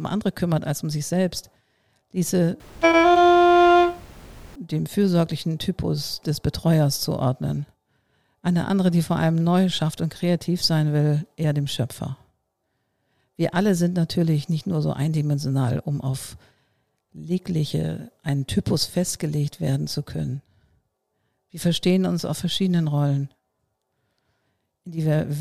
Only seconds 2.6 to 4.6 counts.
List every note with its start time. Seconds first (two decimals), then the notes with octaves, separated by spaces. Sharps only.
2.83 E4
2.93 E4
3.04 F4
3.16 F4